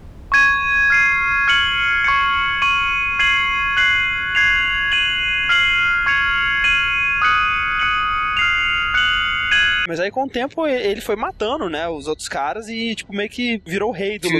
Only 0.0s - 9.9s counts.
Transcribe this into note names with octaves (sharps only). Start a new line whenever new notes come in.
C#6 G#6 D#7
F6 C7 D#7
F6 G#6 C#7 F#7
C#6 G#6 C#7
C#6 G#6 D#7 F#7
G#6 C7 D#7 F#7
F#6 C7 F#7
G#6 C7 F7
G#6 D#7 F#7
F6 C7 F#7
C#6 G#6 C#7 F7
G#6 D#7 F#7
D#6 F#6 C#7 F#7
F#6 C#7 F#7
F6 C7 F7
F#6 C#7 F#7
G#6 D#7 F#7